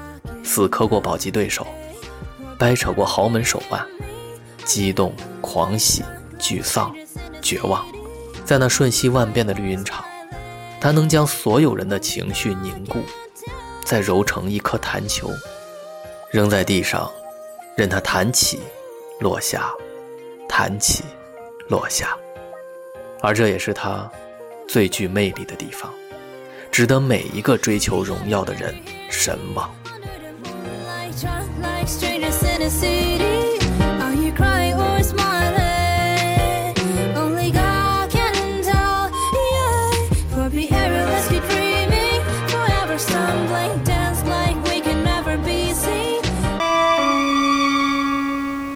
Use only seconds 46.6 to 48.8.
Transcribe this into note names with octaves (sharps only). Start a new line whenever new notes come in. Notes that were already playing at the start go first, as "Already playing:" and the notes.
Already playing: E4 D6
C#4